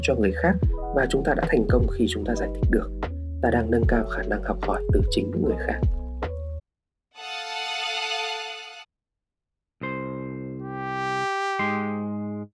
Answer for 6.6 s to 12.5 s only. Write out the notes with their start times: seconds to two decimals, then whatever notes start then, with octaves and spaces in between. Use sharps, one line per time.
7.17 A4 F5 F#5 A5 D#6 F#6
9.81 C2 C5
10.62 G4
11.59 G#2 G#3 C6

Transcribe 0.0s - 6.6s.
cho người khác và chúng ta đã thành công khi chúng ta giải thích được, ta đang nâng cao khả năng học hỏi từ chính những người khác